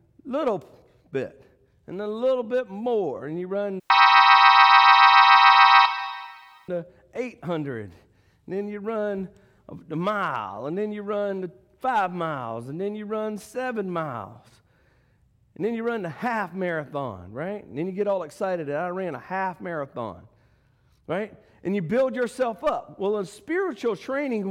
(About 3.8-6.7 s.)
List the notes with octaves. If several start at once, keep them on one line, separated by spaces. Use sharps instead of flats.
G5 A#5 B5 C#6 D#6 E6